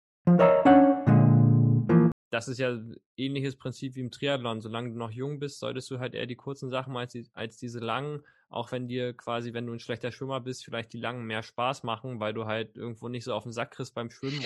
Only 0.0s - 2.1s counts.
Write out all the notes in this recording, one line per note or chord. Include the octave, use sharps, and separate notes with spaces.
F3
A#4 C#5 D#5 E5 A5 A#5
C#4 D4 C#5 F#5
A#2 D3 G#3
E3 F3 A#3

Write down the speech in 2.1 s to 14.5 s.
das ist ja ähnliches Prinzip wie im Triathlon. Solange du noch jung bist, solltest du halt eher die kurzen Sachen als, die, als diese langen, auch wenn dir quasi, wenn du ein schlechter Schwimmer bist, vielleicht die langen mehr Spaß machen, weil du halt irgendwo nicht so auf den Sack kriegst beim Schwimmen